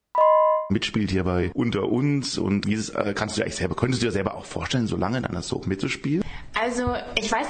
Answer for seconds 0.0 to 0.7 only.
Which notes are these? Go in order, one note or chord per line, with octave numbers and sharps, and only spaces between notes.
D#5 B5 C6